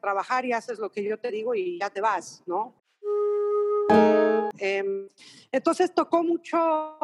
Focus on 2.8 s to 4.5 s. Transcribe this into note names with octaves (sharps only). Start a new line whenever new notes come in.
G#4
A3 D#4 A#4 G#5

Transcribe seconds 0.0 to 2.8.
trabajar y haces lo que yo te digo y ya te vas, ¿no?